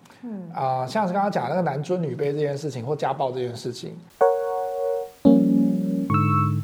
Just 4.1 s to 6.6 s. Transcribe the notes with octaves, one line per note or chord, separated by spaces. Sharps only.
A#4 C#5 F#5
F3 G3 A#3 C#4
G#2 D3 C#6 E6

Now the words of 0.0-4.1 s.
嗯。啊、呃，像是刚刚讲的那个男尊女卑这件事情，或家暴这件事情，